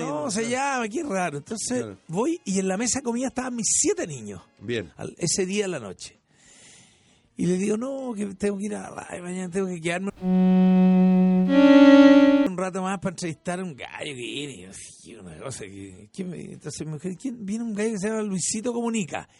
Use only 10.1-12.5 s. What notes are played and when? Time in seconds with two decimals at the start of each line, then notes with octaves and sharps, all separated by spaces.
10.20 F#3
11.49 C#4 D4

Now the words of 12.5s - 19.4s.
un rato más para entrevistar a un gallo que viene. Y yo, "Sí, una cosa que... ¿quién me-?" Entonces me dijo, ¿quién? Viene un gallo que se llama Luisito Comunica.